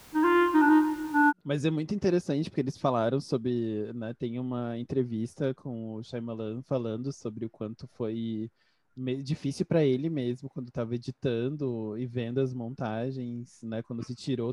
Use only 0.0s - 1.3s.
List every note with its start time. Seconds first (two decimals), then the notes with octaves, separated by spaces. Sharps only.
0.14 D#4
0.24 F4
0.54 D#4
0.61 D4
0.69 D#4
1.13 D4